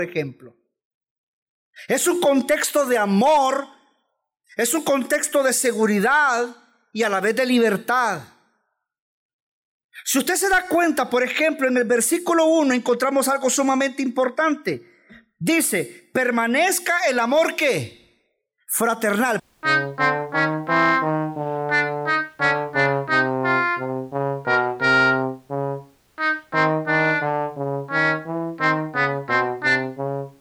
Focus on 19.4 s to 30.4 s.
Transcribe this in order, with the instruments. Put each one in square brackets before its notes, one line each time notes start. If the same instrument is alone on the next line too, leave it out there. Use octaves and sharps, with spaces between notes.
[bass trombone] C#3 [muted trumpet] D#4
[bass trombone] D3 [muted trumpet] C4
[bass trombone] D#3 [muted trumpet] C#4
[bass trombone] E3 [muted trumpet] C4
[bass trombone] D#3
D3
[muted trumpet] D4
D#4
[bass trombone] D3 [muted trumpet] C#4
[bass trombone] C#3 [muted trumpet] D4
[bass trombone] C3 [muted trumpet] D#4
[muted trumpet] F4
[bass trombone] C3
C#3
[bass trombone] B2 [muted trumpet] A#4
[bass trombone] C3 [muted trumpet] A#4
[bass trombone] C#3
[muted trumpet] D#4
[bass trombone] D#3 [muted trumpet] C4
[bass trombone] D#3 [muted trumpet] D4
[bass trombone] D3
C#3
[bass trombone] D#3 [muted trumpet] C#4
[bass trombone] E3
[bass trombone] D#3 [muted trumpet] C4
[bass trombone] C#3 [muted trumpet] B3
[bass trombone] B2 [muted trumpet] C4
[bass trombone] C3 [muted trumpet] D4
[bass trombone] C#3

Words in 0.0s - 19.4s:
ejemplo. Es un contexto de amor, es un contexto de seguridad y a la vez de libertad. Si usted se da cuenta, por ejemplo, en el versículo 1 encontramos algo sumamente importante. Dice, permanezca el amor que fraternal.